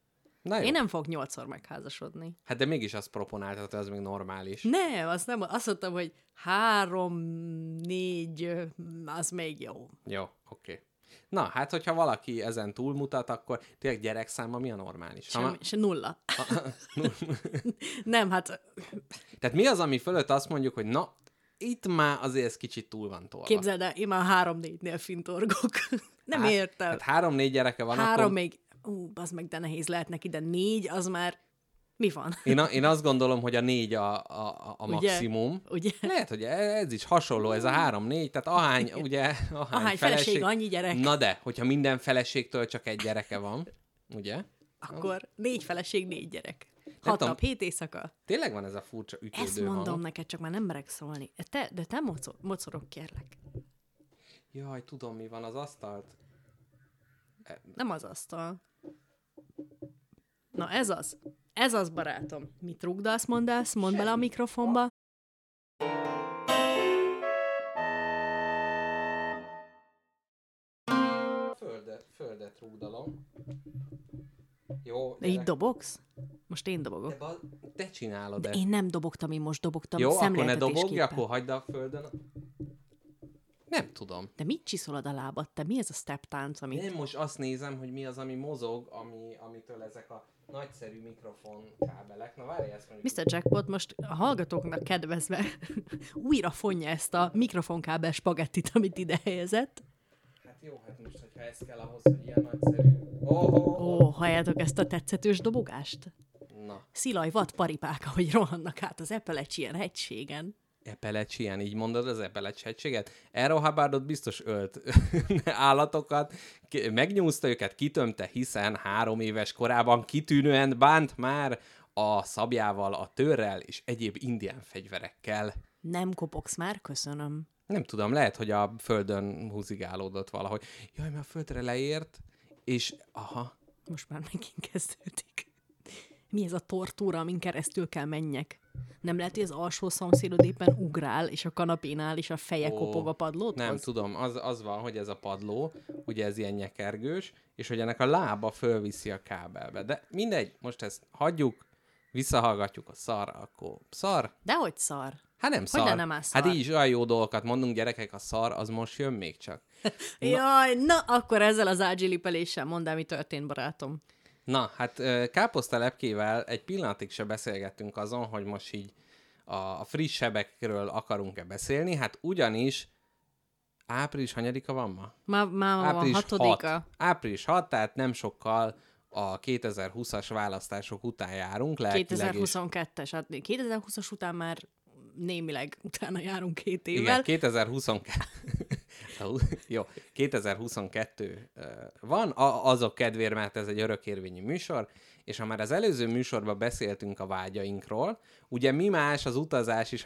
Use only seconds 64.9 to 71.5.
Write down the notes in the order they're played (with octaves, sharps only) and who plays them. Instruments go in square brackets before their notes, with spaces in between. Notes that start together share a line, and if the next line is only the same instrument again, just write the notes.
[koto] D3 E3 A#4
C4
[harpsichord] C4 D#4 C5 [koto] E4 C#5 D#5 [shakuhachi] E5
[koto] F4 A4 [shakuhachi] F#4
[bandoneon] C#5 E5
E2 D#5 A5
[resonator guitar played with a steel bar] A#3 C4